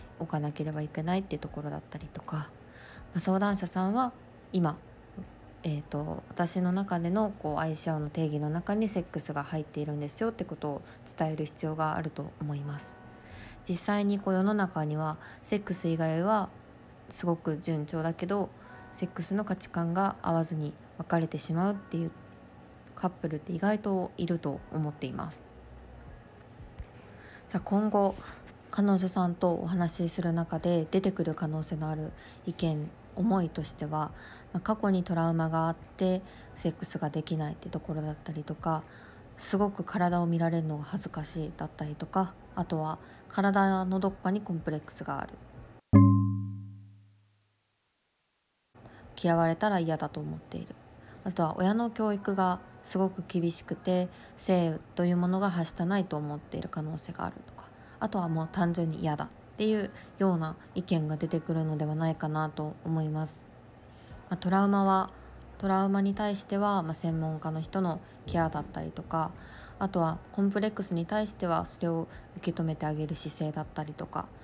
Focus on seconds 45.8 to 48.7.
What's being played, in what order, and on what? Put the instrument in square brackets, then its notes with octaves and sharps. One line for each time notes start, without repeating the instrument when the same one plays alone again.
[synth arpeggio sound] G#2 G3 C#4 C6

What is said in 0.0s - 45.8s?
おかなければいけないっていうところだったりとか、ま、相談者さんは今えーと、私の中でのこう愛し合うの定義の中にセックスが入っているんですよってことを伝える必要があると思います。実際にこう世の中にはセックス以外はすごく順調だけどセックスの価値観が合わずに別れてしまうっていうカップルって意外といると思っています。さあ今後彼女さんとお話しする中で出てくる可能性のある意見思いとしては、まあ、過去にトラウマがあってセックスができないってところだったりとかすごく体を見られるのが恥ずかしいだったりとかあとは体のどこかにコンプレックスがある。